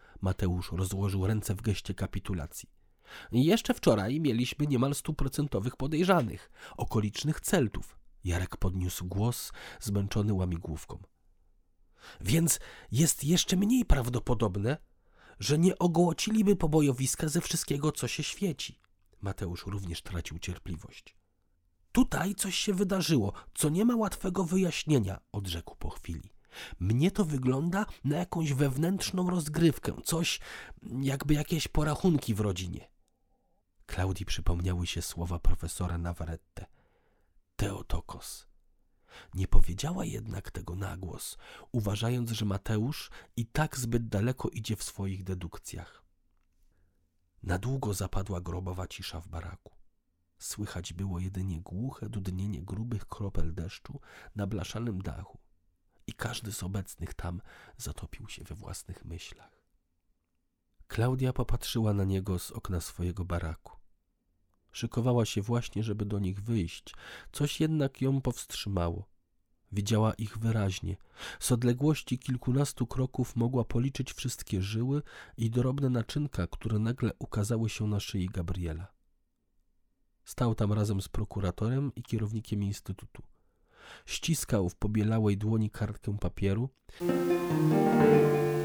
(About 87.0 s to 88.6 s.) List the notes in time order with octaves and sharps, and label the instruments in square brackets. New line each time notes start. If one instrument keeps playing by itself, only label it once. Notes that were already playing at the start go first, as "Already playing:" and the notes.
Already playing: [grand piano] F3
[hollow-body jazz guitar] C4
F4
D#3
[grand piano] G3 [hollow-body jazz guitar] A#3
[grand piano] D#3
[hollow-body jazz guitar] A#3
[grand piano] D3
[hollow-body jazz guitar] F4
F4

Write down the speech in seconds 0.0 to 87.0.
Mateusz rozłożył ręce w geście kapitulacji. Jeszcze wczoraj mieliśmy niemal stuprocentowych podejrzanych, okolicznych celtów. Jarek podniósł głos, zmęczony łamigłówką. Więc jest jeszcze mniej prawdopodobne, że nie ogołociliby pobojowiska ze wszystkiego, co się świeci. Mateusz również tracił cierpliwość. Tutaj coś się wydarzyło, co nie ma łatwego wyjaśnienia, odrzekł po chwili. Mnie to wygląda na jakąś wewnętrzną rozgrywkę, coś jakby jakieś porachunki w rodzinie. Klaudii przypomniały się słowa profesora Navarrete. Teotokos. Nie powiedziała jednak tego na głos, uważając, że Mateusz i tak zbyt daleko idzie w swoich dedukcjach. Na długo zapadła grobowa cisza w baraku. Słychać było jedynie głuche dudnienie grubych kropel deszczu na blaszanym dachu i każdy z obecnych tam zatopił się we własnych myślach. Klaudia popatrzyła na niego z okna swojego baraku. Szykowała się właśnie, żeby do nich wyjść, coś jednak ją powstrzymało. Widziała ich wyraźnie. Z odległości kilkunastu kroków mogła policzyć wszystkie żyły i drobne naczynka, które nagle ukazały się na szyi Gabriela. Stał tam razem z prokuratorem i kierownikiem instytutu. Ściskał w pobielałej dłoni kartkę papieru